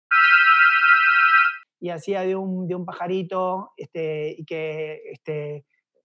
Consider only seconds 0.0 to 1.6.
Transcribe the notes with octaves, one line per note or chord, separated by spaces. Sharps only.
E6 F6 G6 B6 D#7 E7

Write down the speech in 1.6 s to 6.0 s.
y hacía de un, de un pajarito este, y que este,